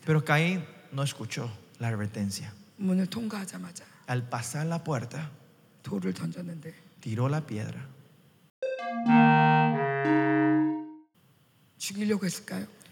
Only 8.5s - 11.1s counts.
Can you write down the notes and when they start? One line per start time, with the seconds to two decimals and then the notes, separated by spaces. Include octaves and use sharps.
8.62 C5
8.79 A#3
9.06 D#3 A#3
9.72 C#3
10.05 D#4